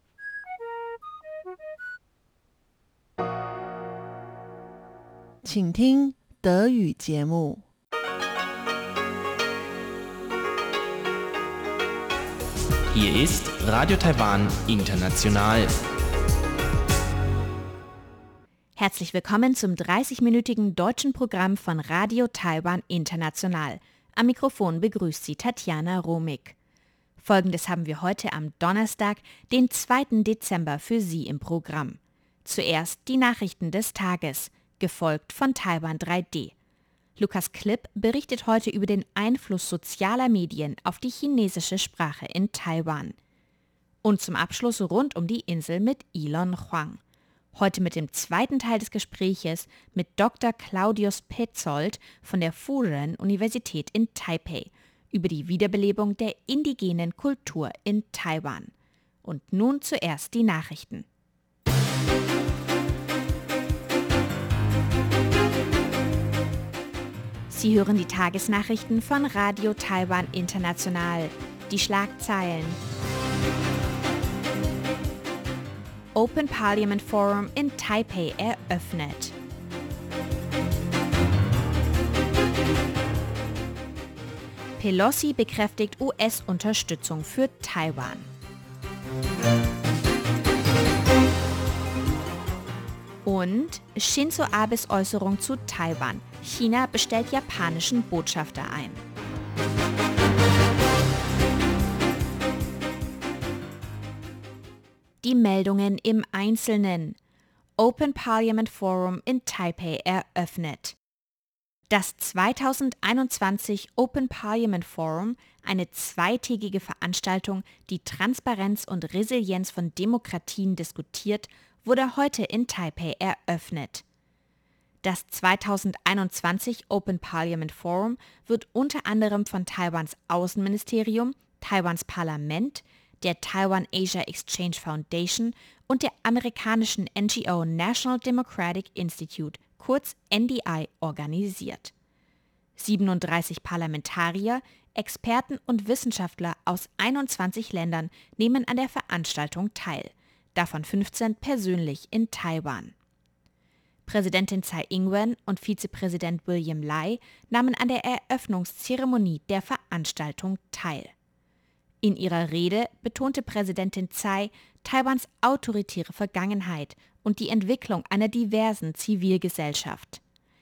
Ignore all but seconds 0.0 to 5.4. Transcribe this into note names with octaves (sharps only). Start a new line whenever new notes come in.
G#6
F#5
A#4
D#6
D#5
F#4
D#5
F#6
A#1 F#4 A#4 F5 C#6 D#6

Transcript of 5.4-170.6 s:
请听德语节目。Hier ist Radio Taiwan International. Herzlich willkommen zum 30-minütigen deutschen Programm von Radio Taiwan International. Am Mikrofon begrüßt Sie Tatjana Romig. Folgendes haben wir heute am Donnerstag, den 2. Dezember für Sie im Programm. Zuerst die Nachrichten des Tages, gefolgt von Taiwan 3D. Lukas Klipp berichtet heute über den Einfluss sozialer Medien auf die chinesische Sprache in Taiwan. Und zum Abschluss rund um die Insel mit Elon Huang. Heute mit dem zweiten Teil des Gespräches mit Dr. Claudius Petzold von der Furen Universität in Taipei über die Wiederbelebung der indigenen Kultur in Taiwan. Und nun zuerst die Nachrichten. Sie hören die Tagesnachrichten von Radio Taiwan International. Die Schlagzeilen. Open Parliament Forum in Taipei eröffnet. Pelosi bekräftigt US-Unterstützung für Taiwan. Und Shinzo Abes Äußerung zu Taiwan. China bestellt japanischen Botschafter ein. Die Meldungen im Einzelnen. Open Parliament Forum in Taipei eröffnet. Das 2021 Open Parliament Forum, eine zweitägige Veranstaltung, die Transparenz und Resilienz von Demokratien diskutiert, wurde heute in Taipei eröffnet. Das 2021 Open Parliament Forum wird unter anderem von Taiwans Außenministerium, Taiwans Parlament, der Taiwan Asia Exchange Foundation und der amerikanischen NGO National Democratic Institute, kurz NDI, organisiert. 37 Parlamentarier, Experten und Wissenschaftler aus 21 Ländern nehmen an der Veranstaltung teil, davon 15 persönlich in Taiwan. Präsidentin Tsai Ing-wen und Vizepräsident William Lai nahmen an der Eröffnungszeremonie der Veranstaltung teil. In ihrer Rede betonte Präsidentin Tsai Taiwans autoritäre Vergangenheit und die Entwicklung einer diversen Zivilgesellschaft.